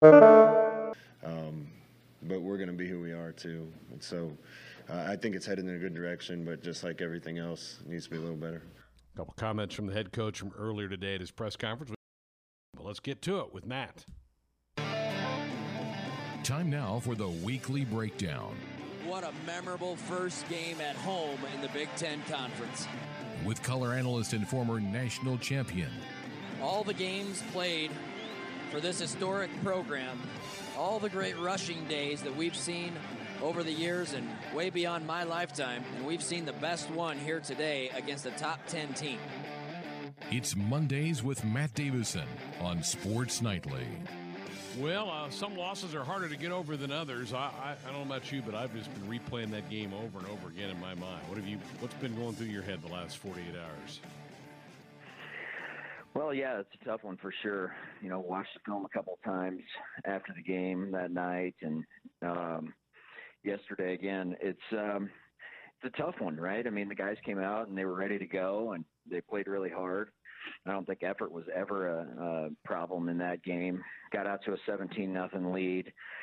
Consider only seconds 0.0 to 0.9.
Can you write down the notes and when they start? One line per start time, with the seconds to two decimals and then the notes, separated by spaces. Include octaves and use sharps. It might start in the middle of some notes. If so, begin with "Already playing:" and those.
0.03 D#3
0.12 D4
0.21 A3